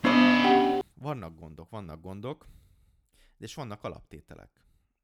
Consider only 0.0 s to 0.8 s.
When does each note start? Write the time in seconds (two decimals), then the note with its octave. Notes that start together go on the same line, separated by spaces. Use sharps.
0.05 B3 C#4 D4 C5 D#5 B5
0.44 G4 F#5 G5